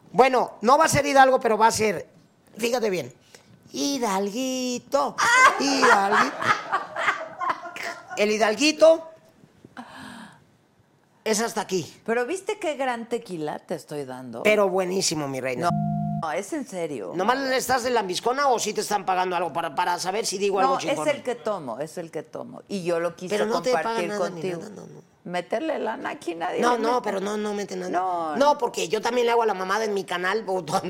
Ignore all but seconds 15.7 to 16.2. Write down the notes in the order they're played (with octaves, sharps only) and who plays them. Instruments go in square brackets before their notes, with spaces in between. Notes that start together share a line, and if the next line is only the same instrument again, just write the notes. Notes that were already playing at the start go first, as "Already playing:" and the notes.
Already playing: [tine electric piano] D#3 G#3 F5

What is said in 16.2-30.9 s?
no, es en serio. ¿Nomás le estás de lambiscona o si te están pagando algo para, para saber si digo algo No, es chingón? el que tomo, es el que tomo. Y yo lo quise Pero no te compartir pagan nada ni contigo. nada, no, no. Meterle lana aquí nadie. No, no, mete. pero no, no mete nada. No, No, porque yo también le hago a la mamada en mi canal.